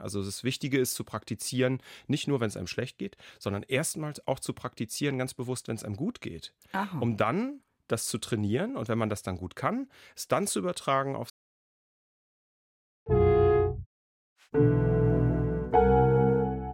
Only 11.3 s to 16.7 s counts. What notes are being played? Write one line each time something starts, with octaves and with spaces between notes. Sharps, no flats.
F1 B1 F#2 F4 F#4 G#4
B1 B2 D3 E3
C2 A4 A#4 F#5 G#5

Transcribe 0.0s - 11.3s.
Also das Wichtige ist zu praktizieren, nicht nur, wenn es einem schlecht geht, sondern erstmals auch zu praktizieren, ganz bewusst, wenn es einem gut geht. Aha. Um dann das zu trainieren und wenn man das dann gut kann, es dann zu übertragen auf